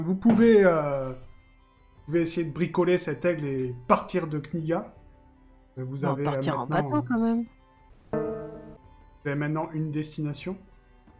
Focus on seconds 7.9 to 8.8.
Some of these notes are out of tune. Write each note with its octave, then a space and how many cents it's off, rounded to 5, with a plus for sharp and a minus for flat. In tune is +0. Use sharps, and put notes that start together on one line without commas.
D#3 -5 A3 +0 D#5 +0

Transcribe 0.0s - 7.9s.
Vous pouvez, euh, vous pouvez essayer de bricoler cet aigle et partir de Kniga. Euh, Vous On avez partir en bateau, quand même.